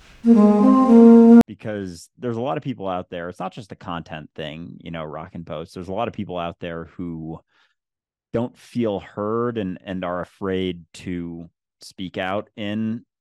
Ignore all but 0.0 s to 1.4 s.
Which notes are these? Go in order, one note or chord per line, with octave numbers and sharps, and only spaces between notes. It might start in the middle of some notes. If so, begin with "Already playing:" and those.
A#3
G#3
C4
A#3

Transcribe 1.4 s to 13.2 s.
because there's a lot of people out there. It's not just a content thing, you know, rock and post. There's a lot of people out there who don't feel heard and and are afraid to speak out in